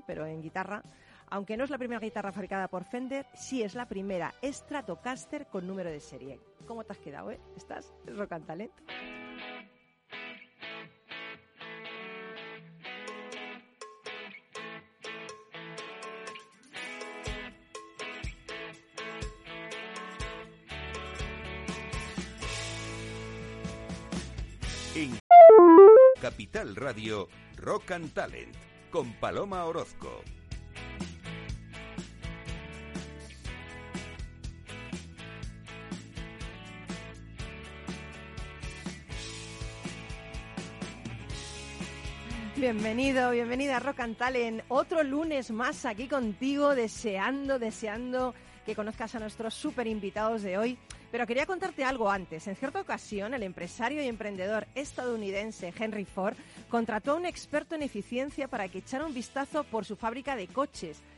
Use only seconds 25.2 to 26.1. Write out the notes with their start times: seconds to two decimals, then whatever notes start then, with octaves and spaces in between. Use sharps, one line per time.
25.31 F5
25.41 E5
25.49 A4
25.59 F4
25.68 E4
25.78 G4
25.87 A4
25.96 C5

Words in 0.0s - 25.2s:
pero en guitarra. Aunque no es la primera guitarra fabricada por Fender, sí es la primera Stratocaster con número de serie. ¿Cómo te has quedado, eh? ¿Estás? Rock and Talent. En